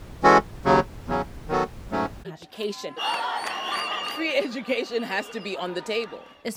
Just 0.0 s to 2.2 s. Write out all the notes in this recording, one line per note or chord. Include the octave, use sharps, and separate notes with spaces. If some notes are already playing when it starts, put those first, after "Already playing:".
E3 G#3 C#4 F#4 A4
D#2 C#3 F#3
E2 C#3 F#3 C#4
D#3 F#3 B3 F#4 A4
G#2 F#3 A3 C#4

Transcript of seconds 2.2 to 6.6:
hat. Es